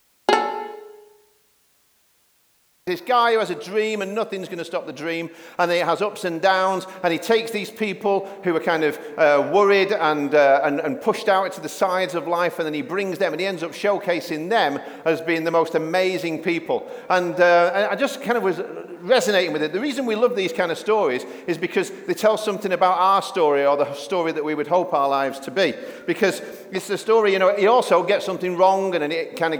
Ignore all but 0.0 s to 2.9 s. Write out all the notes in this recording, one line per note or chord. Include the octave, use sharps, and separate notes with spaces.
G#4 A4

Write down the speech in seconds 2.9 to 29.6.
this guy who has a dream and nothing's going to stop the dream. And it has ups and downs. And he takes these people who are kind of uh, worried and, uh, and, and pushed out to the sides of life and then he brings them and he ends up showcasing them as being the most amazing people. And uh, I just kind of was resonating with it. The reason we love these kind of stories is because they tell something about our story or the story that we would hope our lives to be. Because it's the story, you know, it also gets something wrong and then it kind of